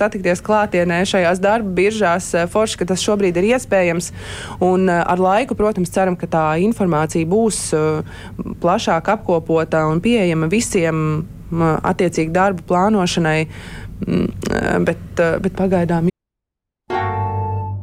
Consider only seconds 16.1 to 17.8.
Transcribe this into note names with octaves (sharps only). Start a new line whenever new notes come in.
G1 G#2 A#3 F#4 A4 G5 A5